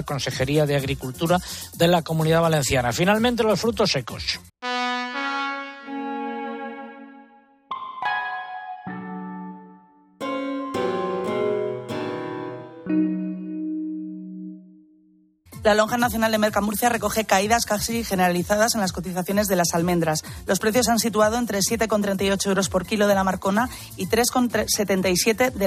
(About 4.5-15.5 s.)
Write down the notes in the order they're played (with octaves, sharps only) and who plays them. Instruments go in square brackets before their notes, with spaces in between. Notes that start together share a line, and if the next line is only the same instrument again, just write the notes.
[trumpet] B3
C#4
[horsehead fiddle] A#3 C#4
[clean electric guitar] C6
[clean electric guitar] F#5 [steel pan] G#5 B5
[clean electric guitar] F#3 D4 A4
[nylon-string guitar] C#4 C5 F5
F2 E3 F#3 B3 F4 G4
B2 G#3 B3
B2 D#3 E3 D4
[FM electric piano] F#3 D#4